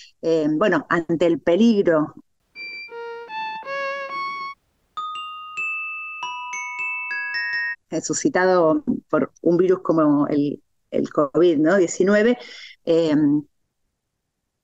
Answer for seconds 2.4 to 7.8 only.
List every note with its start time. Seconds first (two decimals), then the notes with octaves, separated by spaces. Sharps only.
2.57 D7
2.90 A#4
3.31 A5
3.66 C#5
4.12 C#6
4.97 D#6
5.15 F7
5.57 E7
6.23 B5
6.53 C#7
6.79 E7
7.11 G#6
7.34 A#6
7.53 A#6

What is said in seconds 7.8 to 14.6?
suscitado por un virus como el, el COVID-19, eh,